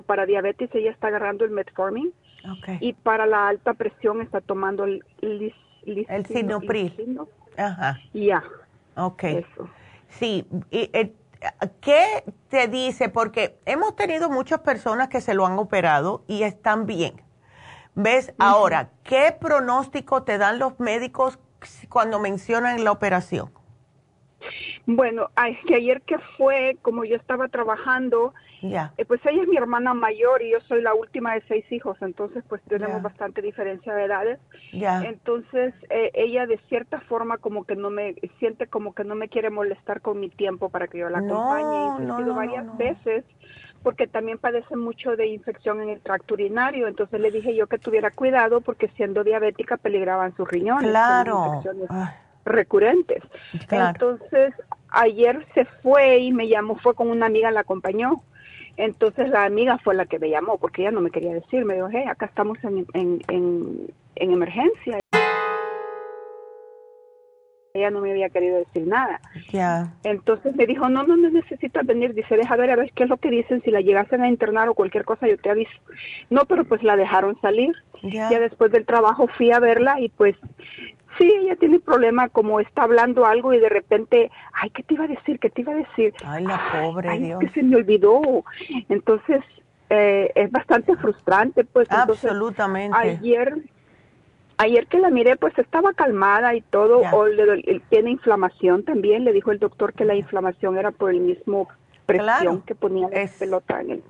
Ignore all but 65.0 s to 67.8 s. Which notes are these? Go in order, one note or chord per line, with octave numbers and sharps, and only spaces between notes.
G#4 A4 B4 C5 D#5 F#5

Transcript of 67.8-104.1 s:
Ella no me había querido decir nada. Ya. Entonces me dijo, no, no, no necesitas venir. Dice, deja ver a ver qué es lo que dicen. Si la llegasen a internar o cualquier cosa, yo te aviso. No, pero pues la dejaron salir. Ya después del trabajo fui a verla y pues sí, ella tiene problema como está hablando algo y de repente, ay, ¿qué te iba a decir? ¿Qué te iba a decir? Ay, la pobre ay, Dios. que se me olvidó. Entonces, eh, es bastante frustrante, pues. Absolutamente. ayer, ayer que la miré, pues estaba calmada y todo, o le, tiene inflamación también. Le dijo el doctor que la inflamación era por el mismo presión que ponía la pelota en el.